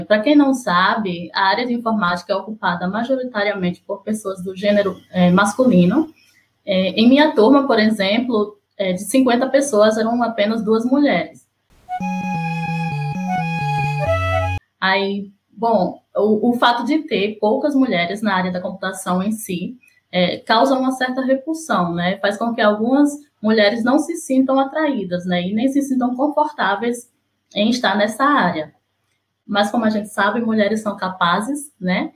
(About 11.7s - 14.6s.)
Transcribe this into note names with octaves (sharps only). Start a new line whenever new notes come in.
F#5
F#3 G#5
F#3
E3
E3
D3
F#3
F#5
E3 G#5
D3
C#3
D3
D5
F#2 E5
F#5
G#5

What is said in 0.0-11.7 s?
Para quem não sabe, a área de informática é ocupada majoritariamente por pessoas do gênero é, masculino. É, em minha turma, por exemplo, é, de 50 pessoas eram apenas duas mulheres.